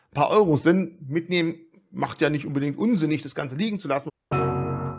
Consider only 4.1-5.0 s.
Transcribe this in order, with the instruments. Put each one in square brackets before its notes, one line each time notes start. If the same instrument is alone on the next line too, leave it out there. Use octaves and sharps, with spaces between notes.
[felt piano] F#1 C2 F#2 F#4 E6 D#7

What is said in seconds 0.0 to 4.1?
paar Euro sind, mitnehmen macht ja nicht unbedingt unsinnig, das Ganze liegen zu lassen.